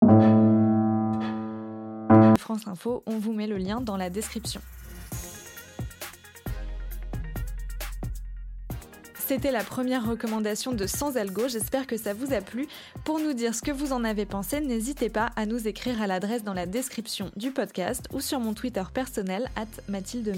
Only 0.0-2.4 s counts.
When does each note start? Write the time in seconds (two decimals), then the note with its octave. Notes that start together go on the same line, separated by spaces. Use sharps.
0.02 G#2
0.08 A2
2.10 A2